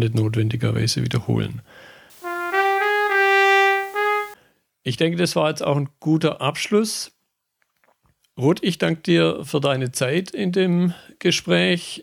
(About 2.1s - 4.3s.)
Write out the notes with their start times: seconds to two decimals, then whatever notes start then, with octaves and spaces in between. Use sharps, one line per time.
2.24 F4
2.52 G4
2.80 G#4
3.10 G4
3.95 G#4